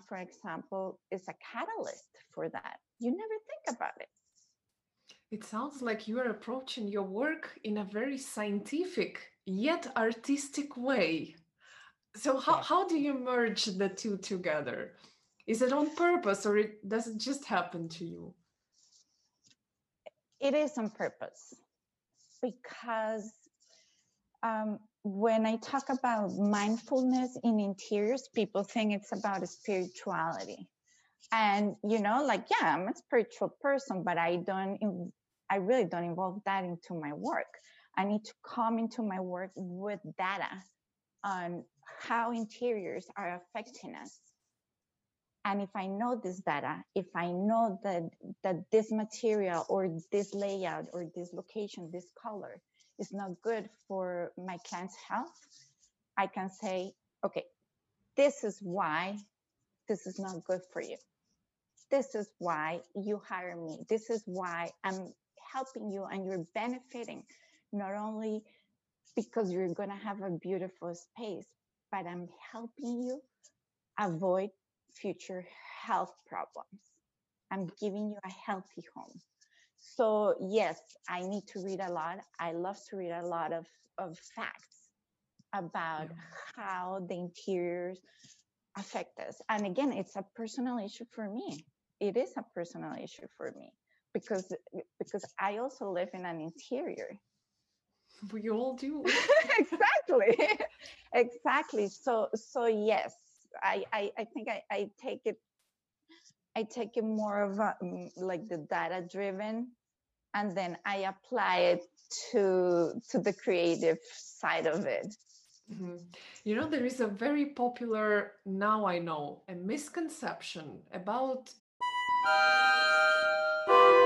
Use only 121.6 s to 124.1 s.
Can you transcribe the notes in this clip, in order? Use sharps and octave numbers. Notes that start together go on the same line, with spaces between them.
B5
D#5 G5 F6
F4 G4 B4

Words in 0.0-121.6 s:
for example, is a catalyst for that. You never think about it. It sounds like you are approaching your work in a very scientific yet artistic way. So how, how do you merge the two together? Is it on purpose or it, does it just happen to you? It is on purpose because um, when I talk about mindfulness in interiors, people think it's about spirituality. And, you know, like, yeah, I'm a spiritual person, but I don't, I really don't involve that into my work. I need to come into my work with data on how interiors are affecting us and if I know this data, if I know that, that this material or this layout or this location, this color is not good for my client's health, I can say, okay, this is why this is not good for you. This is why you hire me. This is why I'm helping you and you're benefiting not only because you're going to have a beautiful space, but I'm helping you avoid future health problems. I'm giving you a healthy home. So yes, I need to read a lot. I love to read a lot of, of facts about yeah. how the interiors affect us. And again, it's a personal issue for me. It is a personal issue for me because because I also live in an interior. We all do. exactly. exactly. So so yes, I, I, I think I, I take it I take it more of a, mm, like the data driven and then I apply it to to the creative side of it. Mm-hmm. You know, there is a very popular, now I know, a misconception about